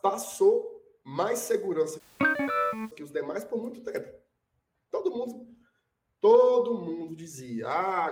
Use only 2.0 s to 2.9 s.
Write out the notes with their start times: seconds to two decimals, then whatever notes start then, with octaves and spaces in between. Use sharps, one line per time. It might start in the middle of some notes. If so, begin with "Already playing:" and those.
2.21 C#4 D#4 G6
2.35 C#4 D5
2.48 B4 D5 E6
2.73 A3